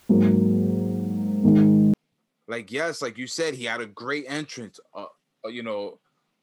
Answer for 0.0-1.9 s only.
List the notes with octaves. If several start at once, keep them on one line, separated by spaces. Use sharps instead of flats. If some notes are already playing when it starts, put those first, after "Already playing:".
G#2 F#3 A#3
G#2 D#3 G#3